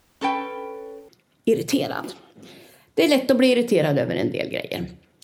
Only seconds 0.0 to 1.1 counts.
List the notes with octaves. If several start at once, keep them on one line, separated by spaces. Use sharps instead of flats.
C#4 A4 B4 G5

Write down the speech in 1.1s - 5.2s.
irriterad. Det är lätt att bli irriterad över en del grejer.